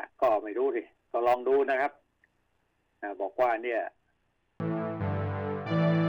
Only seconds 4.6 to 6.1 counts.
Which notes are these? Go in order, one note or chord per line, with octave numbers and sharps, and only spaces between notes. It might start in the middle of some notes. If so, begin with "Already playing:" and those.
Already playing: A2 E3
G2 D3
A2 E3 D5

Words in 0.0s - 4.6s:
ก็ไม่รู้สิก็ลองดูนะครับอ่าบอกว่าเนี่ย